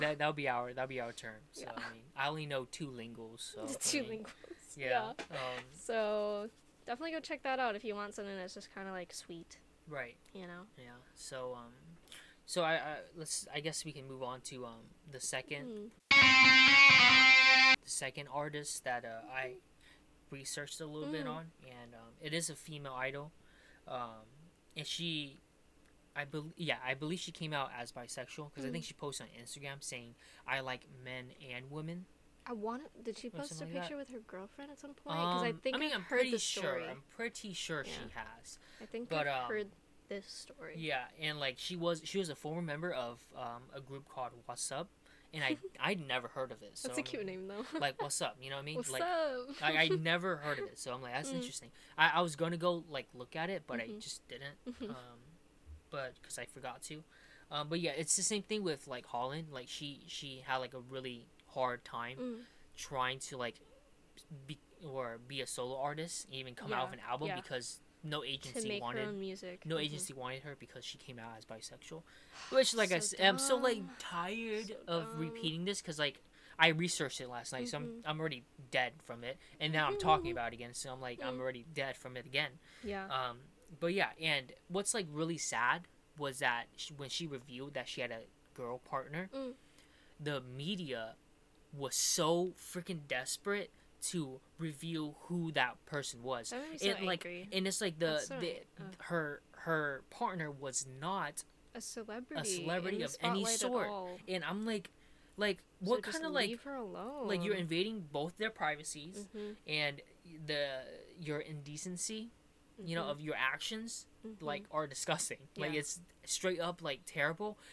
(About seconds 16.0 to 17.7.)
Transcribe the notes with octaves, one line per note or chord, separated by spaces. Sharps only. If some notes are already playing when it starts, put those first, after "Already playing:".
C#4
C4
C4
C#4
C4
B3
C4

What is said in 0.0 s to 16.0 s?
That that'll be our that'll be our term. So Yeah. I mean, I only know two linguals. So I Two mean, linguals. Yeah. Um, So definitely go check that out if you want something that's just kind of like sweet, right. you know. Yeah. So um, so I, I let's I guess we can move on to um the second Mm.